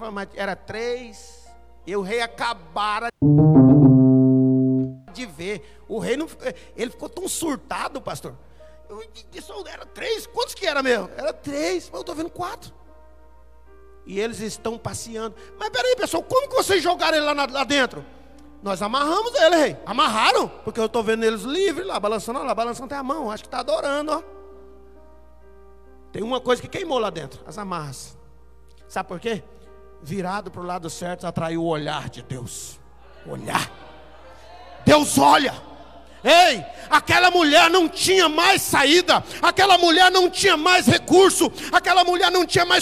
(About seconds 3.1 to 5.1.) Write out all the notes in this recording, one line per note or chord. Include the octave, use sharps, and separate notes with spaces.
D3
D#3
C3
D3
C3